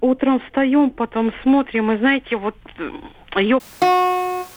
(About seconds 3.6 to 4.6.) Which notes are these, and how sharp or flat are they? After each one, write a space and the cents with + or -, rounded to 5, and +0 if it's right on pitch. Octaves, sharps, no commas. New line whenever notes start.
F#4 -30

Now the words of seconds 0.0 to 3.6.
утром встаем, потом смотрим, и знаете, вот ее